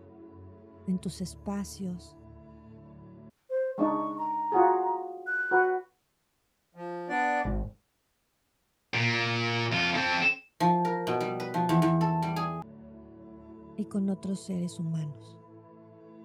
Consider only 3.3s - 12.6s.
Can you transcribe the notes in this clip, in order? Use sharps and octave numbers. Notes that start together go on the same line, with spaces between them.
C5
G#3 D4 D#4 C#6
A#5
F4 F#4 G#4
F#6
F#4 B4
F3
B3 D4 D5
G#1
A#2
F2 F4
C4 A4
F3
A#4
B2
G3
B4
F3
E2
E2
A4
G3
G#4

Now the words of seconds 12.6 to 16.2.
y con otros seres humanos,